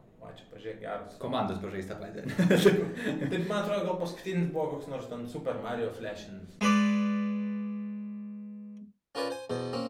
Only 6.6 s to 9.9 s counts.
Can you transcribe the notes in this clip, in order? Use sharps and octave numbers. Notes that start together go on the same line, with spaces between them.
G#3 B4 D5
C#4 F4 A#4 B4 D5 G#5
C5 G#5
E2 B2 C5
A#3 C4 C#4